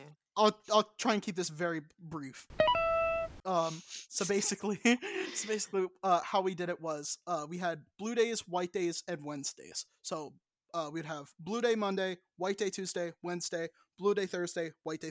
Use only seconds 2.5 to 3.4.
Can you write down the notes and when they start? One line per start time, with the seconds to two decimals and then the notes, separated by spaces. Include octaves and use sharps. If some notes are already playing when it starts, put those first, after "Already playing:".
2.60 D#5
2.67 B5
2.75 E5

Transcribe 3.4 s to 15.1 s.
Um, so basically, so basically, uh, how we did it was, uh, we had blue days, white days, and Wednesdays. So, uh, we'd have blue day Monday, white day Tuesday, Wednesday, blue day Thursday, white day